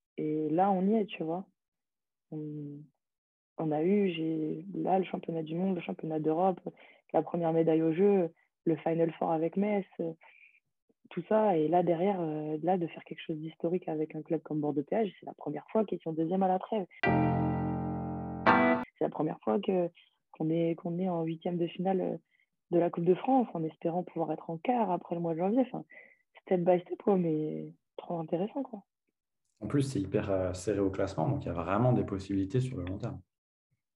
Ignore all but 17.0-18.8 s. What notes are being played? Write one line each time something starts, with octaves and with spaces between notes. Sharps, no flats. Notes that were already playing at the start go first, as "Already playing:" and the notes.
F1 D#4 G4 F5
A2 D#3 G3 B3 E4